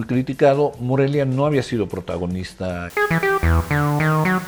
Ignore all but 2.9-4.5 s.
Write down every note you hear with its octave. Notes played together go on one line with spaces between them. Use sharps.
G#4
E3
G4
E2
D3
D#3
F#3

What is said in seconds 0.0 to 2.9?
criticado, Morelia no había sido protagonista